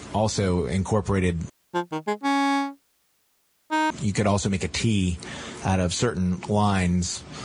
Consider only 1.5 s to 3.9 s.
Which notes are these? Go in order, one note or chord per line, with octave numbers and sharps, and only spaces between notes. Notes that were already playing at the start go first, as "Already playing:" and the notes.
F3
D#3
G#3
C#4
D#4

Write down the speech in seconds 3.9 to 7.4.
You could also make a T out of certain lines